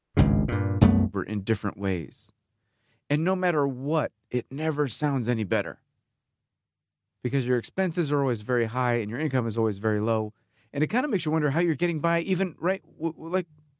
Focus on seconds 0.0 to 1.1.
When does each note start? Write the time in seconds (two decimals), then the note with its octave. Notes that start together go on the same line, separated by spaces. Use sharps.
0.17 G#1 C#2 G2 C#3
0.48 G2 A#2
0.81 C2 F#2 A3 B3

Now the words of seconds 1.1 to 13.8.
in different ways. And no matter what, it never sounds any better because your expenses are always very high and your income is always very low. And it kind of makes you wonder how you're getting by, even right, w- like